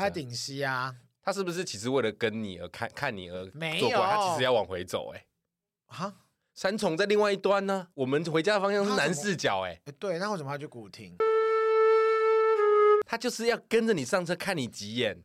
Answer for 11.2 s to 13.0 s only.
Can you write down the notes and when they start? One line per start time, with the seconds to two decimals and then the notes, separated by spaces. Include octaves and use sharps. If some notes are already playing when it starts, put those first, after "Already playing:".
Already playing: A4
12.57 G#4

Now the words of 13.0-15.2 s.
他就是要跟着你上车看你几眼。